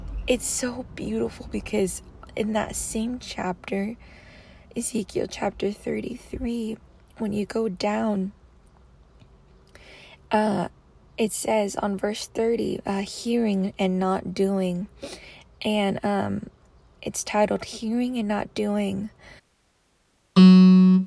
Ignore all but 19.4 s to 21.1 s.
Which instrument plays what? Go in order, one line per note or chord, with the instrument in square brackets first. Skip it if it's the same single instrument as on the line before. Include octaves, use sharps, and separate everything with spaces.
[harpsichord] F#3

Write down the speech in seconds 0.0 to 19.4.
It's so beautiful because in that same chapter, Ezekiel chapter 33, when you go down, uh, it says on verse 30, uh, hearing and not doing. And um, it's titled Hearing and Not Doing.